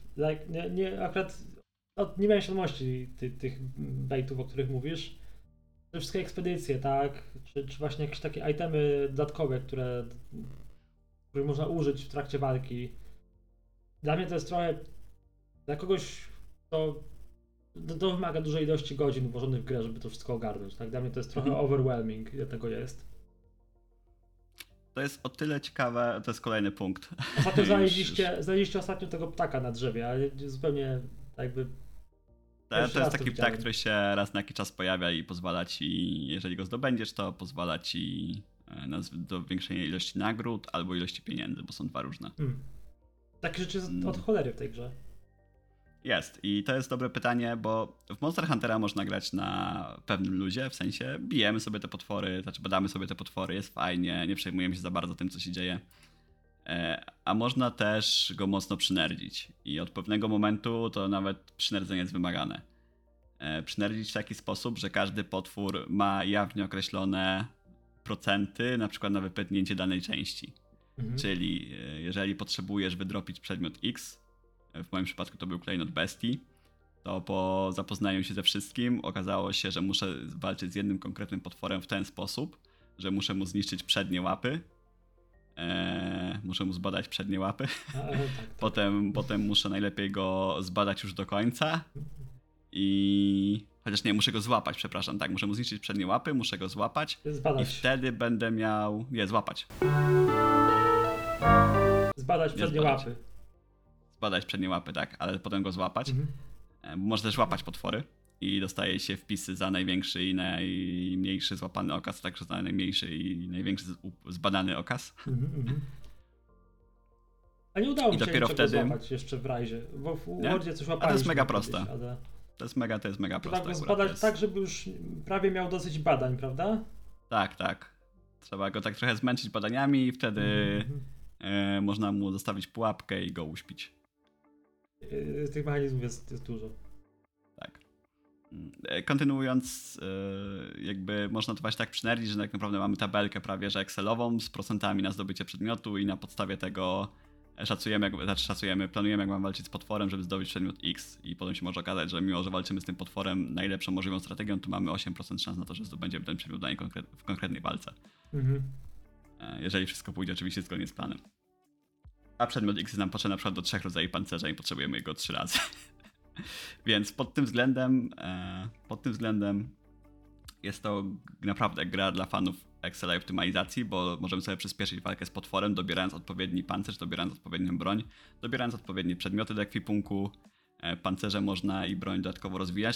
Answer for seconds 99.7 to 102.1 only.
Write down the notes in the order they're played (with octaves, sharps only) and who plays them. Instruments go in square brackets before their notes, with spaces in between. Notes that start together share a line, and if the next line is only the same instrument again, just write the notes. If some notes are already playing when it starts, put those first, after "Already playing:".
[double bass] D3 [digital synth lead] F#4
[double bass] A2 [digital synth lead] D4 [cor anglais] A4
[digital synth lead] A#4
E5
[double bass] G#1 [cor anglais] A#3 [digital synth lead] C#5
[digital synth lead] G4 [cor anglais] D5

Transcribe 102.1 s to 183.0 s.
zbadać nie przednie zbadać. łapy. Zbadać przednie łapy, tak, ale potem go złapać. Mhm. E, Można też łapać potwory i dostaje się wpisy za największy i najmniejszy złapany okaz, także za najmniejszy i największy zbadany okaz. Mhm, mhm. A nie udało mi się dopiero wtedy- złapać jeszcze w Rajzie, bo w? Wordzie coś A łapaliśmy to jest mega kiedyś, proste. Ale To jest mega, to jest mega trzeba proste. go akurat, to zbadać jest- tak, żeby już prawie miał dosyć badań, prawda? Tak, tak. Trzeba go tak trochę zmęczyć badaniami i wtedy Mhm. e, można mu zostawić pułapkę i go uśpić. Yy, Tych mechanizmów jest, jest dużo. Tak. E, kontynuując, e, jakby można to właśnie tak przynerdzić, że tak naprawdę mamy tabelkę prawie że Excelową z procentami na zdobycie przedmiotu i na podstawie tego szacujemy, jak, znaczy szacujemy, planujemy, jak mamy walczyć z potworem, żeby zdobyć przedmiot X i potem się może okazać, że mimo, że walczymy z tym potworem najlepszą możliwą strategią, to mamy 8% szans na to, że zdobędziemy ten przedmiot w konkretnej walce. Mhm. E, jeżeli wszystko pójdzie oczywiście zgodnie z planem. A przedmiot X nam potrzebny na przykład do trzech rodzajów pancerza i potrzebujemy jego trzy razy. Więc pod tym względem, e, pod tym względem jest to naprawdę gra dla fanów Excel i optymalizacji, bo możemy sobie przyspieszyć walkę z potworem, dobierając odpowiedni pancerz, dobierając odpowiednią broń, dobierając odpowiednie przedmioty do ekwipunku. E, pancerze można i broń dodatkowo rozwijać.